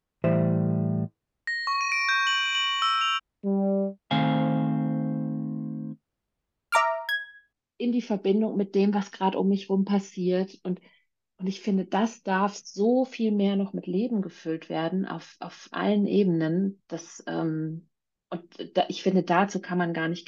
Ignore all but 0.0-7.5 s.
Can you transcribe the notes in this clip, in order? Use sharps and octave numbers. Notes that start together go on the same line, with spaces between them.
A2 E3 G3 C5 E5
A#6
C#6
D#7
D7
G6
F#7
F#7
E6
F7
G3
D#3 A3 C4 C5 F5 G#5
E5 A#5 D6 F6
G#6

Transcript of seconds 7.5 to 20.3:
in die Verbindung mit dem, was gerade um mich rum passiert. Und, und ich finde, das darf so viel mehr noch mit Leben gefüllt werden auf, auf allen Ebenen. Das, ähm, und da, ich finde, dazu kann man gar nicht